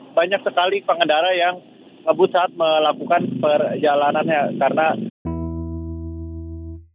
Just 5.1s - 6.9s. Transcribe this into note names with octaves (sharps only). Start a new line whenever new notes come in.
E2 E4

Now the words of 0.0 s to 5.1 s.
banyak sekali pengendara yang ngebut saat melakukan perjalanannya karena